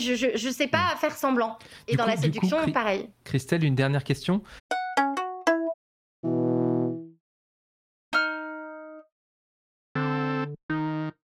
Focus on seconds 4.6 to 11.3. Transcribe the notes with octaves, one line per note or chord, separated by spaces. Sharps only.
F#5
C#4
F#4
E4
B2 E3
D#4 F6
D3 C4 A4
D#3 D#4